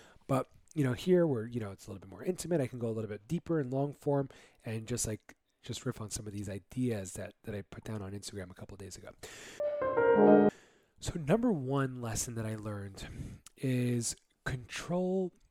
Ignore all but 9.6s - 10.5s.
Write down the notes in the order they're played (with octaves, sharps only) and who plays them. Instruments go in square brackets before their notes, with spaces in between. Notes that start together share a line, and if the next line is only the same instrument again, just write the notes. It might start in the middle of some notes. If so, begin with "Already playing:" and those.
Already playing: [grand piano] D5
C5
A#4
[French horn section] D2 D3 G#3
[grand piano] D#5